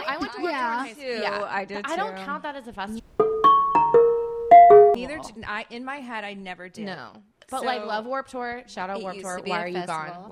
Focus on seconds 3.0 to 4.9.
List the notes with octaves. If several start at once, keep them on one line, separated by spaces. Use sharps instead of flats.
A4
C#6
A#5
A#4
F5
G#4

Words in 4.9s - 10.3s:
Neither did I. In my head, I never did. No. But So- like Love Warp Tour, shout out Warp Tour. to Why a are you festival. gone?